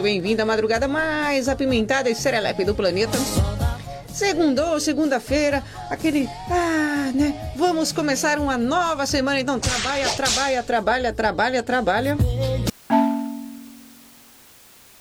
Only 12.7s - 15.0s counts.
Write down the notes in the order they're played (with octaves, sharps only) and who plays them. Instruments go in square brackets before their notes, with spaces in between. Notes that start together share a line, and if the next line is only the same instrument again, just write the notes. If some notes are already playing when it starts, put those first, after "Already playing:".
[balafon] A#3 C#4 E5 A5